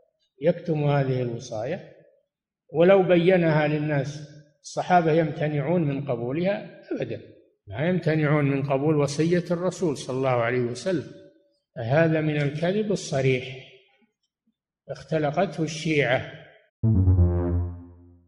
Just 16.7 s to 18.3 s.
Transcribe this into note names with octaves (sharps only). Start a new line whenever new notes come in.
A2
F#2
F#2
F2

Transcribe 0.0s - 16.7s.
يكتم هذه الوصاية ولو بينها للناس الصحابة يمتنعون من قبولها أبدا. ما يمتنعون من قبول وصية الرسول صلى الله عليه وسلم. هذا من الكذب الصريح. اختلقته الشيعة